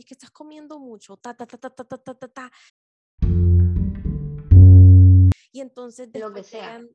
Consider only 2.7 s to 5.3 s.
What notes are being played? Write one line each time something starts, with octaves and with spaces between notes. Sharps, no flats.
F2
G3
D3
F#2